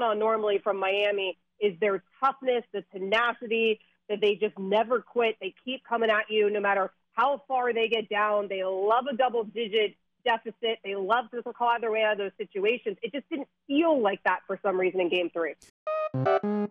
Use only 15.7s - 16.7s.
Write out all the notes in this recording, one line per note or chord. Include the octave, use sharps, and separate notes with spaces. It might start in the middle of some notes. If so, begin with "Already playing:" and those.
D#5
C3
G4 D5 E5 F#5
G#3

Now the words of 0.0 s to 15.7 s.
on normally from Miami is their toughness, the tenacity, that they just never quit. They keep coming at you no matter how far they get down. They love a double digit deficit. They love to claw their way out of those situations. It just didn't feel like that for some reason in game three.